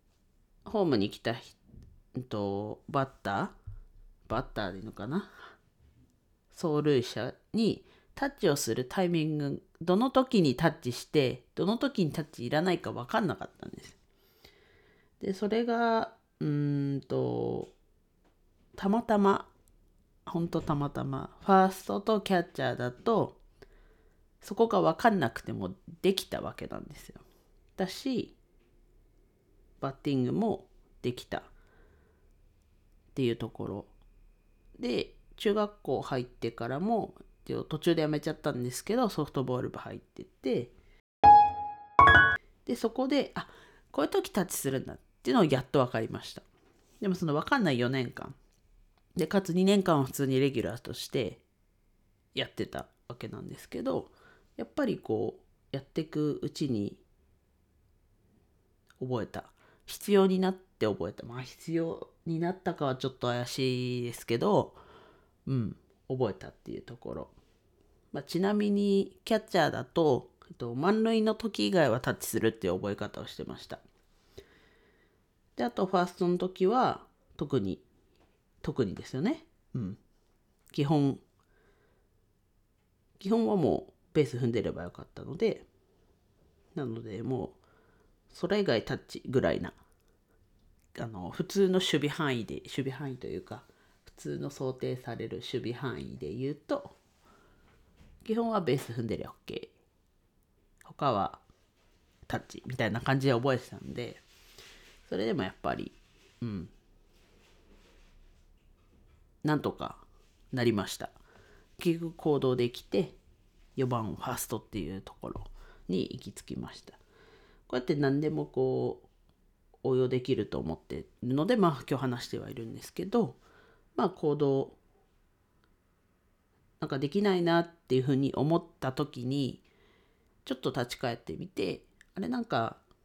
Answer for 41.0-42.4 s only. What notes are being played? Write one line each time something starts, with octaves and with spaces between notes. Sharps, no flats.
G#5
C#6
G#6
F#6